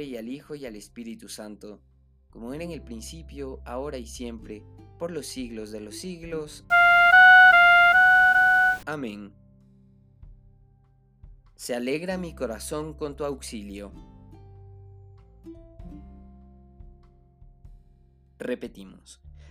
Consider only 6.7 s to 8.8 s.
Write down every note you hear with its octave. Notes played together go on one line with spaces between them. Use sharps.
F5
F#5
F5
F#5
F#5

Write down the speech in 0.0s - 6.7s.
y al Hijo y al Espíritu Santo, como era en el principio, ahora y siempre, por los siglos de los siglos.